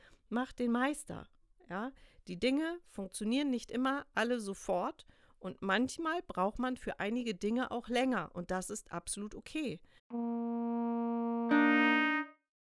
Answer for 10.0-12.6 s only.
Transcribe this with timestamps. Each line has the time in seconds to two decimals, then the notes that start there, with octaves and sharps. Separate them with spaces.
10.13 A#3
11.51 D4 D#4